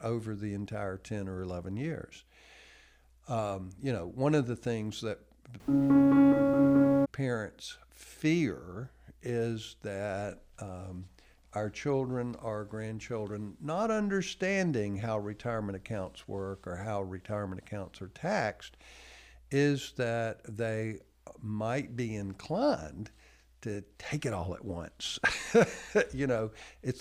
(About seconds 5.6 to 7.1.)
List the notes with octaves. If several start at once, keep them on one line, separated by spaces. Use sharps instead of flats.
C#3
C#4
C#4
C#4
C#3
C#4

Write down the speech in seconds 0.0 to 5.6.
over the entire 10 or 11 years. Um, you know, one of the things that the